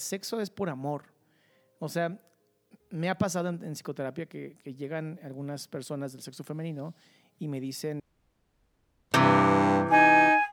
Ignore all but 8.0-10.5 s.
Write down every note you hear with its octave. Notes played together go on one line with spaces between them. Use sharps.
G2 C3 E3
D#4 G#5